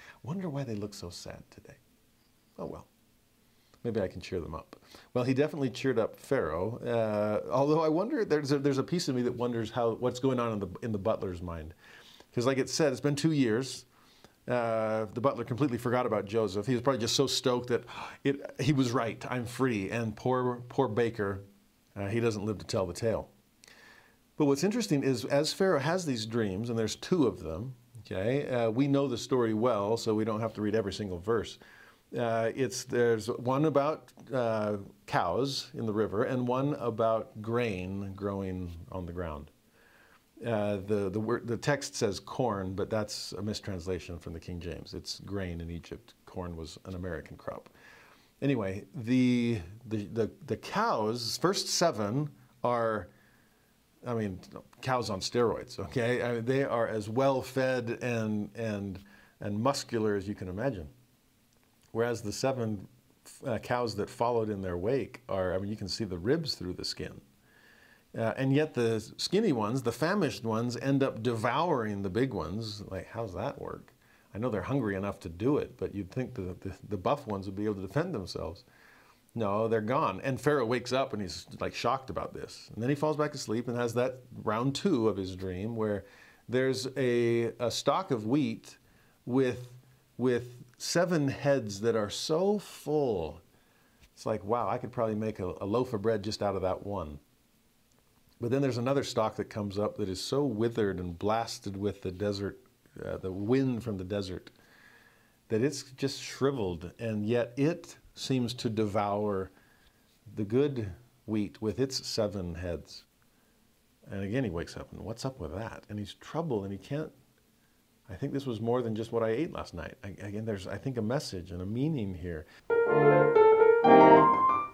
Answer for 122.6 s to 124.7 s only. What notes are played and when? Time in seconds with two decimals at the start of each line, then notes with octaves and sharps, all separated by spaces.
122.70 A#4
122.87 D2 D3 A3 D4 F4 A#4
123.02 A4
123.11 C5
123.19 A#4
123.35 A4
123.52 A4
123.60 A#4
123.84 C2 C3 D#3 A#3 G5
124.00 A#5
124.11 A#5
124.17 C6
124.34 C6
124.49 D6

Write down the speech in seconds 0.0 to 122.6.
Wonder why they look so sad today. Oh well. Maybe I can cheer them up. Well, he definitely cheered up Pharaoh. Uh, although I wonder, there's a, there's a piece of me that wonders how what's going on in the in the butler's mind, because like it said, it's been two years. Uh, the butler completely forgot about Joseph. He was probably just so stoked that it, he was right. I'm free. And poor poor Baker, uh, he doesn't live to tell the tale. But what's interesting is as Pharaoh has these dreams, and there's two of them. Okay, uh, we know the story well, so we don't have to read every single verse. Uh, it's there's one about uh, cows in the river and one about grain growing on the ground. Uh, the the word, the text says corn, but that's a mistranslation from the King James. It's grain in Egypt. Corn was an American crop. Anyway, the the the, the cows first seven are. I mean, cows on steroids. Okay, I mean, they are as well fed and and and muscular as you can imagine. Whereas the seven uh, cows that followed in their wake are, I mean, you can see the ribs through the skin. Uh, and yet the skinny ones, the famished ones, end up devouring the big ones. Like, how's that work? I know they're hungry enough to do it, but you'd think the, the, the buff ones would be able to defend themselves. No, they're gone. And Pharaoh wakes up and he's like shocked about this. And then he falls back asleep and has that round two of his dream where there's a, a stalk of wheat with, with seven heads that are so full. It's like, wow, I could probably make a, a, loaf of bread just out of that one. But then there's another stalk that comes up that is so withered and blasted with the desert, uh, the wind from the desert, that it's just shriveled, and yet it seems to devour the good wheat with its seven heads. And again, he wakes up, and what's up with that? And he's troubled, and he can't I think this was more than just what I ate last night. Again, there's, I think, a message and a meaning here.